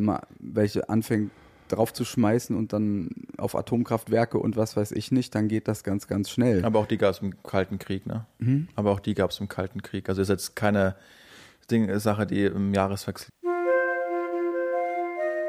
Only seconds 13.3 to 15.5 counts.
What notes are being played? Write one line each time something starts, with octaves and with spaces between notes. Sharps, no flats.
F4
C5
F5
F4
F4
C5
F5
F4
D#5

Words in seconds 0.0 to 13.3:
mal welche anfängt drauf zu schmeißen und dann auf Atomkraftwerke und was weiß ich nicht, dann geht das ganz, ganz schnell. Aber auch die gab es im Kalten Krieg, ne? Aber auch die gab es im Kalten Krieg. Also ist jetzt keine Ding, Sache, die im Jahreswechsel